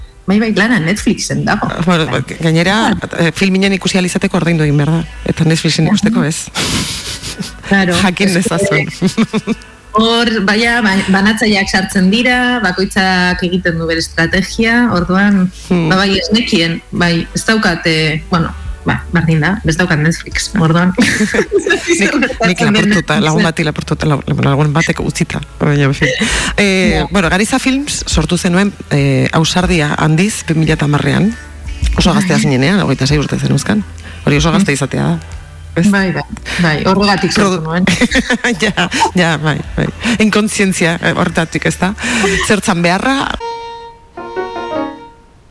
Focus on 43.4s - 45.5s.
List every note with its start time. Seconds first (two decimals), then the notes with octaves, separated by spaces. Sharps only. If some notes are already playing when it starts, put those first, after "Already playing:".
Already playing: A#4
44.17 F4 A#4
44.36 F#4
44.56 F4
44.71 D#4
44.75 C#4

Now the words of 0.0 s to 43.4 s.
bai bai lara Netflixen dago. Ah, bueno, bai. gainera, ah. filminen ikusi alizateko ordaindu egin behar da, eta Netflixen ikusteko ez. Claro. Jakin dezazuen. Hor, baina, banatzaileak sartzen dira, bakoitzak egiten du bere estrategia, orduan, hmm. ba, bai, ez nekien, bai, ez daukate, bueno, ba, bardin da, ez daukat Netflix, orduan. nik, nik laportuta, lagun bati laportuta, lagun batek utzita. Baina, eh, bueno, Gariza Films sortu zenuen eh, ausardia handiz, 2000 marrean, oso gaztea zinenean, hogeita zei urte zen hori oso gazte izatea da. Bai, bai, bai, horregatik sortu nuen. ja, ja, bai, bai. Inkontzientzia eh, horretatik ez da. Zertzan beharra,